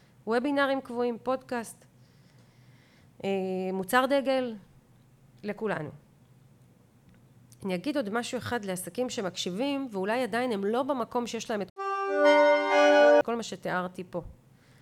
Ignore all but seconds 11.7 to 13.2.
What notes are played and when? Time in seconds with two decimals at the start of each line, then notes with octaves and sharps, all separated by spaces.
11.79 G4
12.09 D4
12.24 A#5 C6
12.39 G4
12.70 D4 F#5 G#5
12.92 F#5 G#5
13.00 A#3